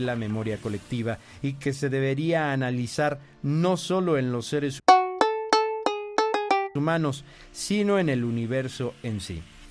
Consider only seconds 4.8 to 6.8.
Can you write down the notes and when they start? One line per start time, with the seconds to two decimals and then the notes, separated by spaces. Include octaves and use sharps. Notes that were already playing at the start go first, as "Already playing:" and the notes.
4.88 F#4
5.21 A4
5.53 A4
5.86 G#4
6.18 A4
6.34 G#4
6.51 G4